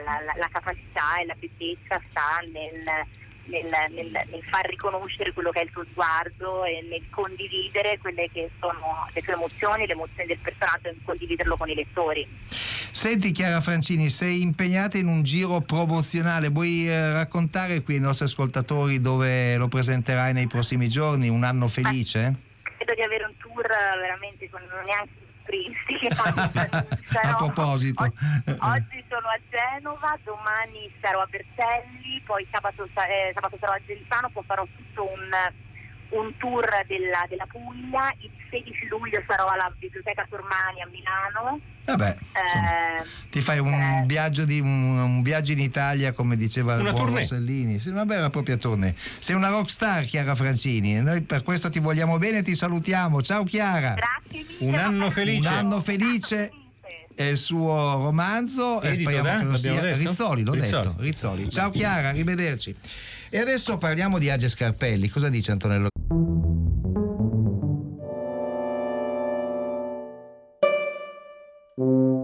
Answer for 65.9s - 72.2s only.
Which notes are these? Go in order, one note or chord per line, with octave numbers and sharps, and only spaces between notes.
D#1
E3
E2
E2
A#1
F#2
G#3
A2
A2
G2
D3
F2 B2 A4 D5
D5
C3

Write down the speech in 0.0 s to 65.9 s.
la- la- la capacità e la bellezza sta nel, nel- nel- nel far riconoscere quello che è il tuo sguardo e nel condividere quelle che sono le tue emozioni, le emozioni del personaggio e condividerlo con i lettori. Senti Chiara Francini, sei impegnata in un giro promozionale, vuoi eh, raccontare qui ai nostri ascoltatori dove lo presenterai nei prossimi giorni? Un anno felice? Credo di avere un tour eh, veramente con neanche Springsteen. A proposito. Oggi sono a Genova, domani sarò a Vercelli, poi sabato, sa- eh, sabato sarò a Gelsano, poi farò tutto un, un tour della, della Puglia, il 16 luglio sarò alla Biblioteca Tormani a Milano. Vabbè, Eh, ti fai un viaggio, di, un, un viaggio in Italia come diceva il buon. Rossellini, sì, una e propria tournée. Sei una rockstar Chiara Francini, noi per questo ti vogliamo bene e ti salutiamo. Ciao Chiara. Un anno felice. Un anno felice è il suo romanzo e speriamo da? che lo sia detto? Rizzoli, l'ho Rizzoli. detto, Rizzoli. Ciao Chiara, arrivederci. E adesso parliamo di Age Scarpelli. Cosa dice Antonello